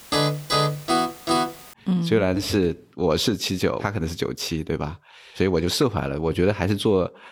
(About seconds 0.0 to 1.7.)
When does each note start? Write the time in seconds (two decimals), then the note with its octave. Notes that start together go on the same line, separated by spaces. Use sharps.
0.12 D3 G#3 D4 G#4 B4
0.50 D3 G#3 D4 G#4 B4
0.88 E3 B3 F#4
1.27 E3 B3 F#4